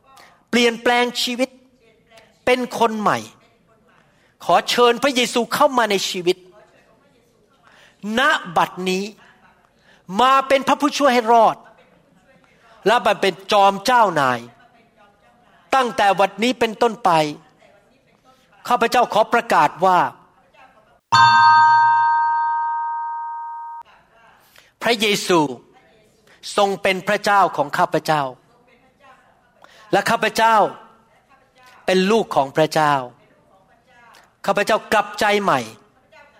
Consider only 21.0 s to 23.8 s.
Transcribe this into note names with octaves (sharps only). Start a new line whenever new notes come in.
A#5 C6 D#6 G6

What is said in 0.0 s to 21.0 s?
เปลี่ยนแปลงชีวิตเป็นคนใหม่ขอเชิญพระเยซูเข้ามาในชีวิตณบัดนี้มาเป็นพระผู้ช่วยให้รอดและมาเป็นจอมเจ้านายตั้งแต่วันนี้เป็นต้นไปข้าพเจ้าขอประกาศว่า